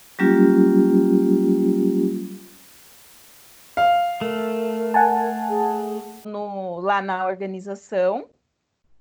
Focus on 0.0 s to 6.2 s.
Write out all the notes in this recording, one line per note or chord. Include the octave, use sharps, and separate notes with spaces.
F#3 G3 A#3 C#4 F4 G4
F5
A3 A#4
F#5 G#5 A5
G#4